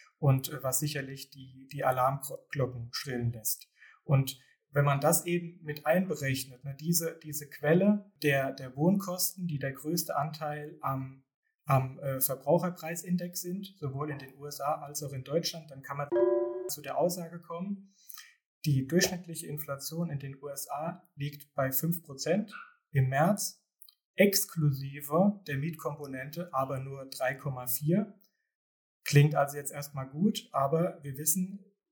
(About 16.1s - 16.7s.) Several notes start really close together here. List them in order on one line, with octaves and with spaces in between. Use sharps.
F4 D5 F#4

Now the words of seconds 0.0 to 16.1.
und äh, was sicherlich die, die Alarmglocken schrillen lässt. Und wenn man das eben mit einberechnet, ne, diese, diese Quelle der, der Wohnkosten, die der größte Anteil am, am äh, Verbraucherpreisindex sind, sowohl in den USA als auch in Deutschland, dann kann man